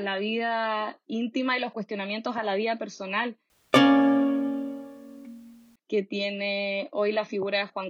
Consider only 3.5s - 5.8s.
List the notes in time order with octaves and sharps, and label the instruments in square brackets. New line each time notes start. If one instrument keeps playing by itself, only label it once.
[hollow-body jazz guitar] A#3 C#4 C#5 D5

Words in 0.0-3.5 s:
la vida íntima y los cuestionamientos a la vida personal